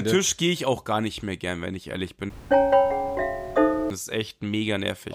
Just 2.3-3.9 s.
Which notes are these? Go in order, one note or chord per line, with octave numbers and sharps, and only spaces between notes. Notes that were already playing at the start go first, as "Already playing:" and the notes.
C#4 C#5 G5 G#5 A#5
C#5 G5 B5 E6
G#4 F#5
F#4 E5 F5
D#4 A4 C5 E5 D6 D#6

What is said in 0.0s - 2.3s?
Ohne Tisch gehe ich auch gar nicht mehr gern, wenn ich ehrlich bin.